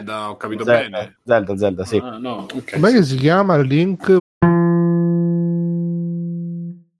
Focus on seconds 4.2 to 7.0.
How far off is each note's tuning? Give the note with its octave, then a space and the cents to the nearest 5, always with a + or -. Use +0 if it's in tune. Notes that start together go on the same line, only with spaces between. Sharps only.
F3 -40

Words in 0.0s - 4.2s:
Zelda, ho capito Zelda, bene. Zelda, Zelda, sì. Ah, no, ok. Com'è che si chiama Link?